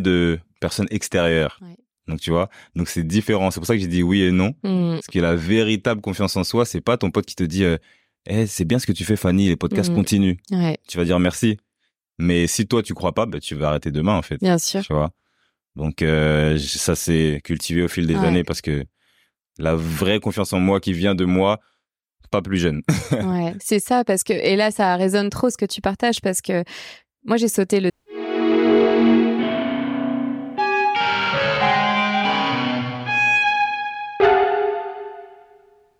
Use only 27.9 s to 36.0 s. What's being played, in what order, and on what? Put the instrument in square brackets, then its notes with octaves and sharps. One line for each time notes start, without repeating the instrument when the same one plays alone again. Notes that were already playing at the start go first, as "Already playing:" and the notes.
[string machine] A#3 E4 F#4 G#4
[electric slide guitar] B3 C#4 E5
[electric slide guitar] G4 [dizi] G#5
[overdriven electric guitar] G3 A#4
[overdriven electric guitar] D2 A4 [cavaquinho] D#4 B4 D#6 [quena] C#5
[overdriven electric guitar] G#3 [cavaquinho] F#4 G#4 C6 [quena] G5
[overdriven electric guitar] C#4 B5 [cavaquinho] A#4 D#5
[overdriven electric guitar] B2
[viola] G#5
[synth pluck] G4 G#4 F5 F#5 A5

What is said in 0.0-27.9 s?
de personnes extérieures. Ouais. Donc tu vois, donc c'est différent. C'est pour ça que j'ai dit oui et non. Mm. Parce que la véritable confiance en soi, c'est pas ton pote qui te dit, euh, Eh, c'est bien ce que tu fais, Fanny. Les podcasts Mhm. continuent. Ouais, Tu vas dire merci. Mais si toi tu crois pas, bah, tu vas arrêter demain en fait. bien sûr. Tu vois? Donc euh, ça s'est cultivé au fil des Ouais. années parce que la vraie confiance en moi qui vient de moi, pas plus jeune. Ouais, c'est ça parce que et là ça résonne trop ce que tu partages parce que moi j'ai sauté le